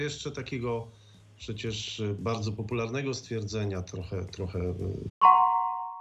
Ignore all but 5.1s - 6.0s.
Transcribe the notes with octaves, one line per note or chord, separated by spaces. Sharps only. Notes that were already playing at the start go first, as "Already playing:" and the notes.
F#5 A#5 C6 C#6